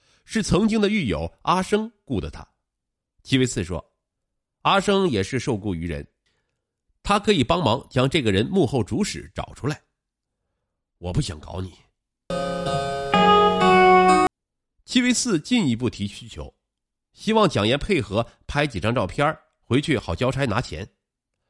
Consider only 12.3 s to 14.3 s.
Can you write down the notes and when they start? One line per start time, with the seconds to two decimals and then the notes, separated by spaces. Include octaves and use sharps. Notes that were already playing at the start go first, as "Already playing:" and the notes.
Already playing: C#3 F3
12.66 C#3
13.14 F#2 G#4
13.61 F#3 F#4
14.09 D#4